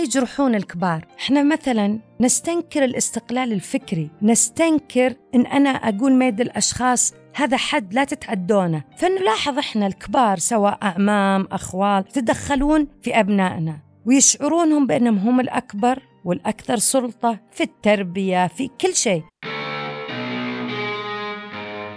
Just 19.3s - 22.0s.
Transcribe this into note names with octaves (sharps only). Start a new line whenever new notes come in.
D2 A3
B2 D#4
G#3
G#2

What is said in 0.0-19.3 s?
يجرحون الكبار. إحنا مثلا نستنكر الاستقلال الفكري. نستنكر إن أنا أقول ميد الأشخاص هذا حد لا تتعدونه فنلاحظ إحنا الكبار سواء أعمام أخوال يتدخلون في أبنائنا ويشعرونهم بأنهم هم الأكبر والأكثر سلطة في التربية في كل شيء.